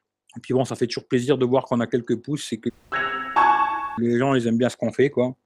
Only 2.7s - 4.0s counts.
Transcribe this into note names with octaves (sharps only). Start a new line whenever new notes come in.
E6 F#6 G#6 A#6 C#7 F7
G#5 A5 C#6 F#6 G#6 E7